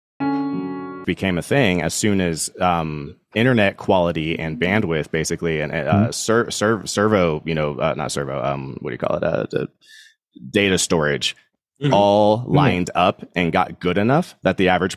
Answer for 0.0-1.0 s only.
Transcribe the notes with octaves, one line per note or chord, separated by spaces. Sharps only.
D3 C#4
F#3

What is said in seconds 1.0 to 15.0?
became a thing as soon as um, internet quality and bandwidth basically and uh, mm-hmm. ser- ser- servo you know uh, not servo um, what do you call it uh, data storage Mm-hmm. all mm-hmm. lined mm-hmm. up and got good enough that the average